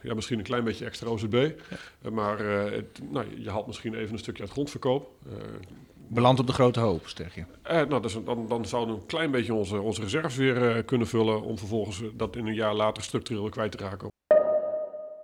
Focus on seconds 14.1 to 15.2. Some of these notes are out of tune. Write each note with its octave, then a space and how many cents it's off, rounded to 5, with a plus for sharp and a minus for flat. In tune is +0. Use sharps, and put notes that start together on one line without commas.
D#5 -15